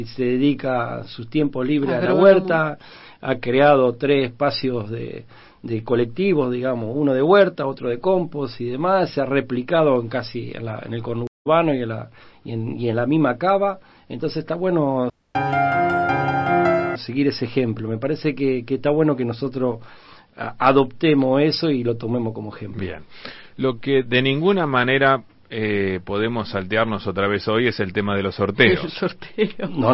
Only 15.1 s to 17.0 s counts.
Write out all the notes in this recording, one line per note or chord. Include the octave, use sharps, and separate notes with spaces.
C#3 G5
F5
F3 F5
F5
C#3 G5
G5
F3 F5
E5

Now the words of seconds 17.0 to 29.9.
seguir ese ejemplo. Me parece que, está bueno que nosotros adoptemos eso y lo tomemos como ejemplo. Bien. Lo que de ninguna manera eh, podemos saltearnos otra vez hoy es el tema de los sorteos. No,